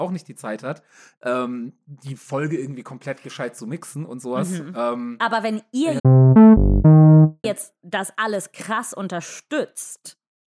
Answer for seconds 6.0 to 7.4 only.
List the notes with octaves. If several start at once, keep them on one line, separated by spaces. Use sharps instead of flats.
C3
A3
G1
D#3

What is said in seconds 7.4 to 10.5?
jetzt das alles krass unterstützt,